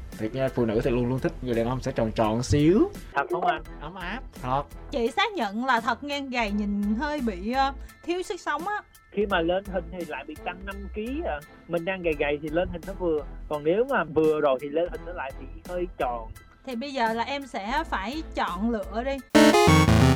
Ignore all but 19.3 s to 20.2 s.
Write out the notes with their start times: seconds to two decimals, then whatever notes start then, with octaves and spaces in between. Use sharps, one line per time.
19.35 A3 D4 D#4
19.53 F4 G#4
19.67 F2 D#3 C#6
19.88 E2 A2
20.01 E2 C3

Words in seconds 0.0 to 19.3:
thiệt nha phụ nữ thì luôn luôn thích người đàn ông sẽ tròn tròn xíu. Thật không anh? Ấm áp. Thật. Chị xác nhận là thật ngang gầy nhìn hơi bị ờ, thiếu sức sống á. Khi mà lên hình thì lại bị tăng 5 kg à. Mình đang gầy gầy thì lên hình nó vừa. Còn nếu mà vừa rồi thì lên hình nó lại bị hơi tròn thì bây giờ là em sẽ phải chọn lựa đi.